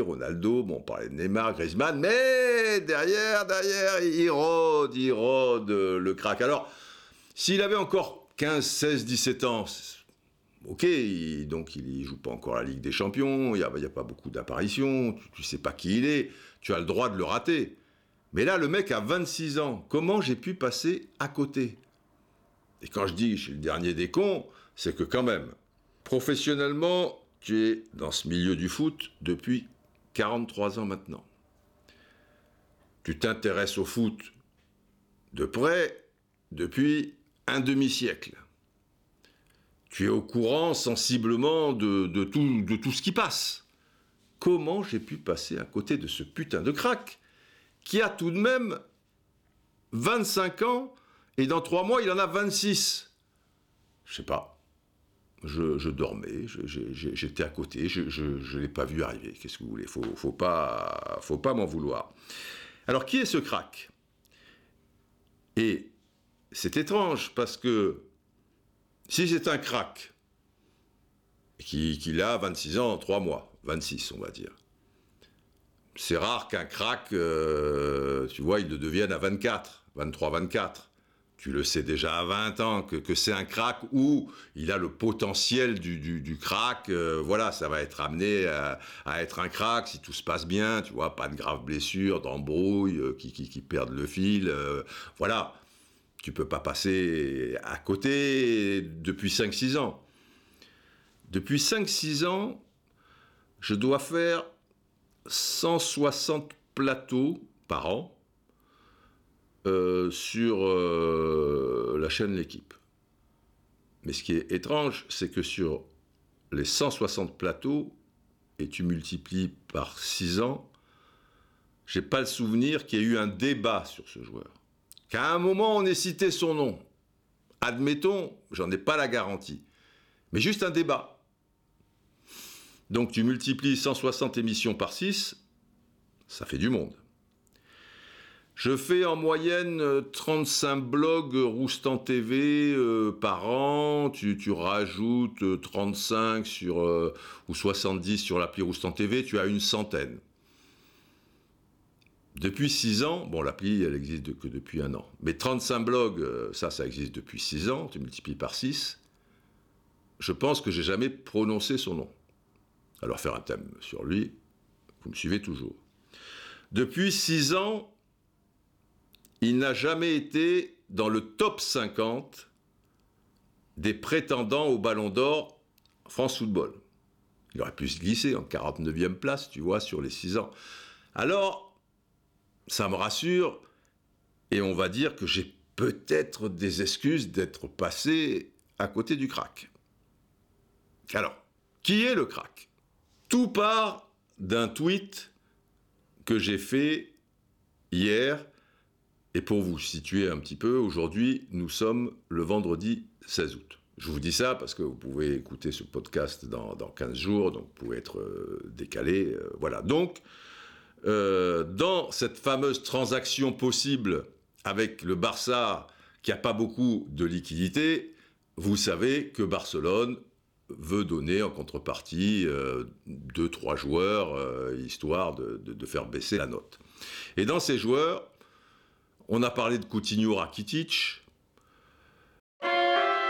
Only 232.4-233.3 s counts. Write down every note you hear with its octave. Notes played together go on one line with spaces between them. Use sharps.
F4 C#5
G4 E5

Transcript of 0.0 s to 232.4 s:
Ronaldo, bon, on parlait de Neymar, Griezmann, mais derrière, derrière, il rôde, il rôde le crack. Alors, s'il avait encore 15, 16, 17 ans, ok, donc il joue pas encore la Ligue des Champions, il n'y a pas beaucoup d'apparitions, tu, tu sais pas qui il est, tu as le droit de le rater. Mais là, le mec a 26 ans, comment j'ai pu passer à côté? Et quand je dis je suis le dernier des cons, c'est que quand même, professionnellement, tu es dans ce milieu du foot depuis 43 ans maintenant. Tu t'intéresses au foot de près depuis un demi-siècle. Tu es au courant sensiblement de, tout, ce qui passe. Comment j'ai pu passer à côté de ce putain de crack qui a tout de même 25 ans et dans 3 mois il en a 26 Je sais pas. Je, dormais, j'étais à côté, je ne l'ai pas vu arriver. Qu'est-ce que vous voulez? Faut, faut pas, faut pas m'en vouloir. Alors qui est ce crack? Et c'est étrange parce que si c'est un crack qui, qu'il a 26 ans en 3 mois, 26 on va dire, c'est rare qu'un crack, euh, tu vois, il le devienne à 24. 23-24. Tu le sais déjà à 20 ans que, c'est un crack ou il a le potentiel du, du, crack. euh, voilà, ça va être amené à, être un crack si tout se passe bien. Tu vois, pas de graves blessures, d'embrouilles, euh, qui, qui, qui perdent le fil. voilà, tu peux pas passer à côté depuis 5-6 ans. Depuis 5-6 ans, je dois faire 160 plateaux par an euh, sur euh, la chaîne L'équipe. Mais ce qui est étrange, c'est que sur les 160 plateaux, et tu multiplies par 6 ans, j'ai pas le souvenir qu'il y ait eu un débat sur ce joueur. Qu'à un moment on ait cité son nom. Admettons, j'en ai pas la garantie. Mais juste un débat. Donc tu multiplies 160 émissions par 6, ça fait du monde. Je fais en moyenne euh, 35 blogs Roustan TV euh, par an. Tu, rajoutes euh, 35 sur, euh, ou 70 sur l'appli Roustan TV, tu as une centaine. Depuis 6 ans, bon l'appli elle existe que depuis un an, mais 35 blogs, euh, ça ça existe depuis 6 ans, tu multiplies par 6, je pense que j'ai jamais prononcé son nom. Alors faire un thème sur lui, vous me suivez toujours. Depuis 6 ans, il n'a jamais été dans le top 50 des prétendants au Ballon d'Or France Football. Il aurait pu se glisser en 49e place, tu vois, sur les 6 ans. Alors, ça me rassure, et on va dire que j'ai peut-être des excuses d'être passé à côté du crack. Alors, qui est le crack? Tout part d'un tweet que j'ai fait hier, et pour vous situer un petit peu, aujourd'hui, nous sommes le vendredi 16 août. Je vous dis ça parce que vous pouvez écouter ce podcast dans, dans 15 jours, donc vous pouvez être euh, décalé. euh, voilà. Donc, euh, dans cette fameuse transaction possible avec le Barça qui n'a pas beaucoup de liquidité, vous savez que Barcelone veut donner en contrepartie euh, deux, trois joueurs, euh, histoire de, faire baisser la note. Et dans ces joueurs, on a parlé de Coutinho Rakitic.